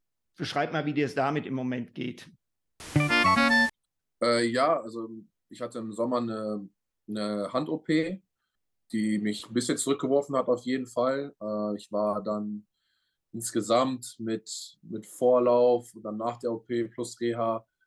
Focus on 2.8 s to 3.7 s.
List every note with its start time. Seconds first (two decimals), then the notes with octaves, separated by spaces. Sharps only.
2.96 D3 D5
3.10 A#3 D4 F4
3.24 F#2 E5 A5 C#6
3.36 A#3 C#4 C#5
3.50 A5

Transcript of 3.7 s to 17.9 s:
Äh, ja, also ich hatte im Sommer eine, eine Hand-OP, die mich ein bisschen zurückgeworfen hat, auf jeden Fall. Äh, ich war dann insgesamt mit, mit Vorlauf und dann nach der OP plus Reha